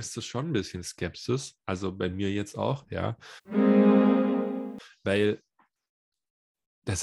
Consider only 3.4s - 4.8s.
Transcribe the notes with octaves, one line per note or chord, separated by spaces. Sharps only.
G3 G#3 A#3 C4